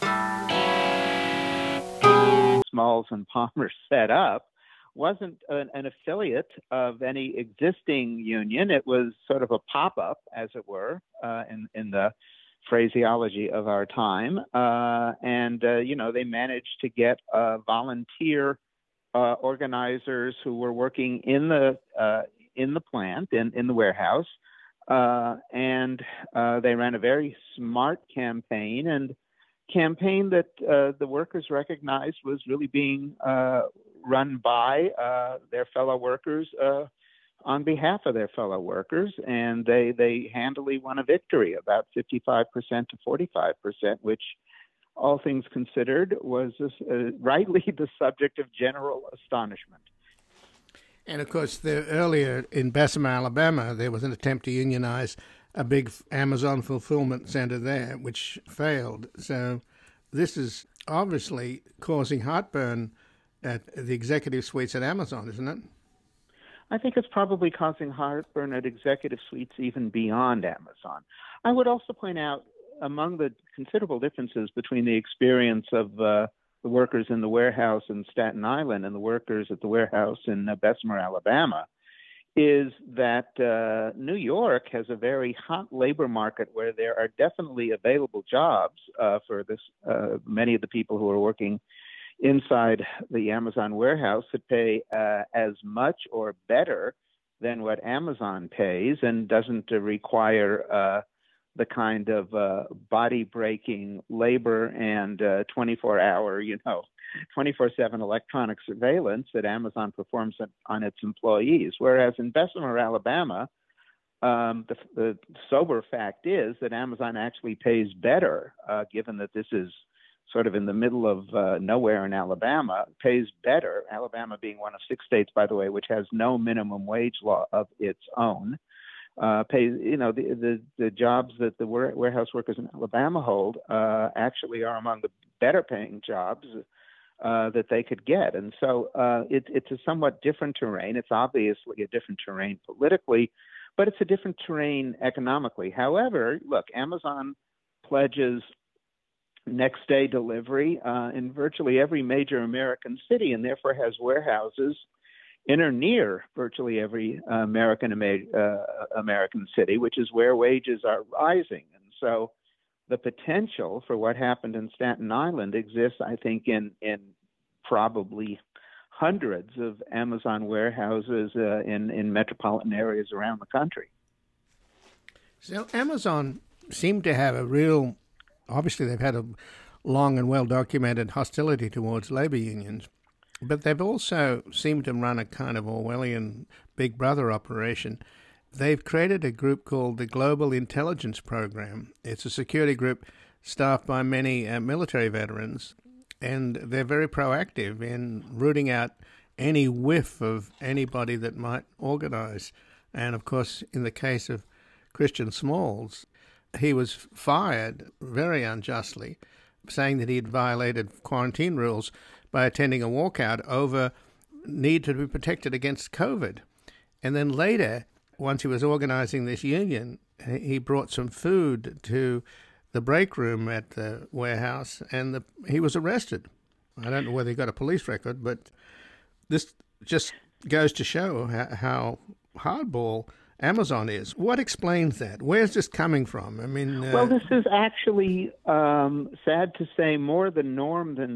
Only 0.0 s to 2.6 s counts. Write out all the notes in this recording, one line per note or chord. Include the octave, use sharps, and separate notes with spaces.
A2 G3
F#3 C#4 E4 B4 F5 G#5
B2 G3 G#3 C#4 G#4 G5 D#6